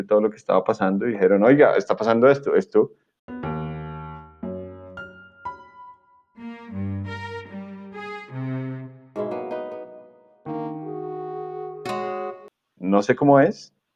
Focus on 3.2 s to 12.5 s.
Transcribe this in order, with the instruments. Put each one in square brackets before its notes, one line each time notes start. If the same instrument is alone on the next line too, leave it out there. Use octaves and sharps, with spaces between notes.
[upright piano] B3
D#2
F#2
F6
B5
[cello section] A#3
G2
A#4
G3
G#4
C3
[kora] G#2 B2 G#3 E4
F#3 A#3 B3
D#4 B4
B3
[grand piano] D#3 [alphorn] A#3 [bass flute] D4
[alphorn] F#4 [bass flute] G#4
[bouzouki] G#3 F#4 [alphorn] C#5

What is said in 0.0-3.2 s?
todo lo que estaba pasando y dijeron, oiga, está pasando esto, esto